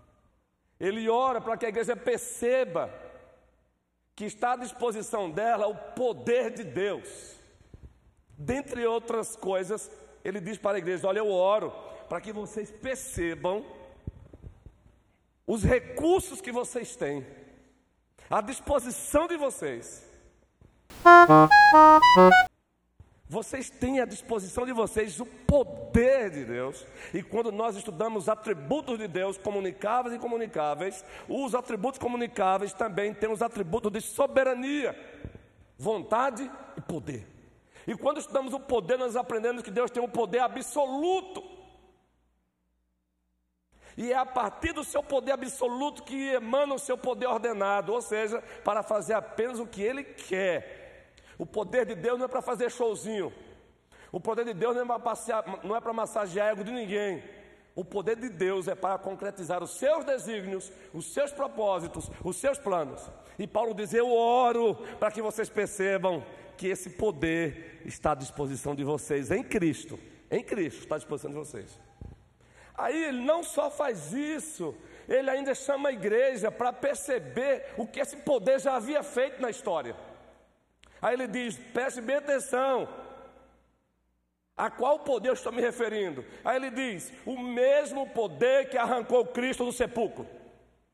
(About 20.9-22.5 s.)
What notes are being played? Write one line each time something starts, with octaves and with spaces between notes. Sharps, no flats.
F4
D#3
G#5
D#4
B5
F#3
F#5